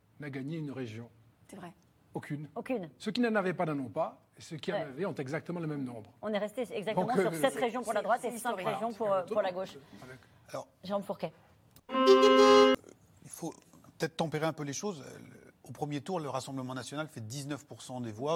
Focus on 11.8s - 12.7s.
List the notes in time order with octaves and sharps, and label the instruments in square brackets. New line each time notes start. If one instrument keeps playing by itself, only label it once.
[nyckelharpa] C4
[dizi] G4
G#4
G#4